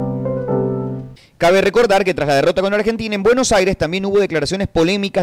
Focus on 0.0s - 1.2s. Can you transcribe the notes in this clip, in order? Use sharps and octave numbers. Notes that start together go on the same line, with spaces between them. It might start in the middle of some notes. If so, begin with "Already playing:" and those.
Already playing: C3 G3 B3
C5
B4
C3 G3 B3 A4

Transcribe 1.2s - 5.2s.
Cabe recordar que tras la derrota con Argentina en Buenos Aires también hubo declaraciones polémicas